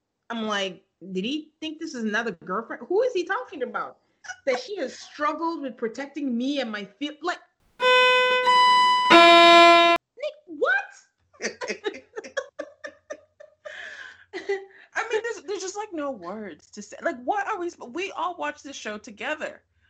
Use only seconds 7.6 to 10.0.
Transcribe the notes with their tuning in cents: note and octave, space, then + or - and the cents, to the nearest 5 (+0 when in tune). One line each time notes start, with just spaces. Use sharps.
B4 +35
B5 +15
F4 -45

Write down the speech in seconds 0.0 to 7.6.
I'm like, did he think this is another girlfriend? Who is he talking about? that she has struggled with protecting me and my feel like